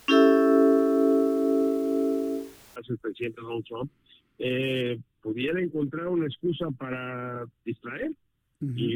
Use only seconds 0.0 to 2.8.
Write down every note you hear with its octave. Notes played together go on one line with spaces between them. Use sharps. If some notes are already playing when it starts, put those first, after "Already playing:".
C#4 E4 G4 A4 E5 E6